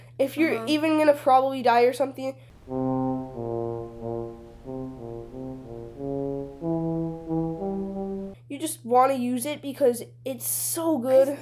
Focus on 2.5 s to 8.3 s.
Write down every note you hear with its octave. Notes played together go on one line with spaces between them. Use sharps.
C3
A#2
A#2
C3
A#2
C3
A#2
C#3
E3
E3
G3
G3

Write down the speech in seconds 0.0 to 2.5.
If you're Uh-huh. even gonna probably die or something,